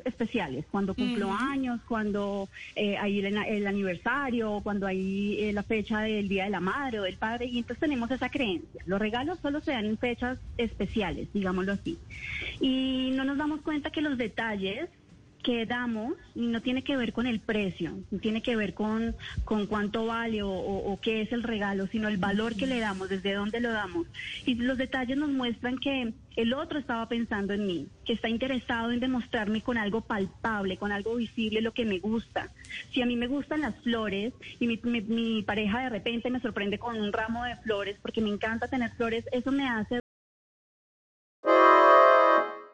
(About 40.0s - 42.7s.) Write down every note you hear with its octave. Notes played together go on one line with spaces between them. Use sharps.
E4 F#4 G#4 C5 D5 D#5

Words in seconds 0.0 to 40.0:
especiales, cuando cumplo años, cuando eh, hay el, el aniversario, cuando hay eh, la fecha del Día de la Madre o del Padre, y entonces tenemos esa creencia. Los regalos solo se dan en fechas especiales, digámoslo así. Y no nos damos cuenta que los detalles que damos no tiene que ver con el precio, no tiene que ver con, con cuánto vale o, o- o qué es el regalo, sino el valor que le damos, desde dónde lo damos. Y los detalles nos muestran que el otro estaba pensando en mí, que está interesado en demostrarme con algo palpable, con algo visible lo que me gusta. Si a mí me gustan las flores y mi, mi- pareja de repente me sorprende con un ramo de flores porque me encanta tener flores, eso me hace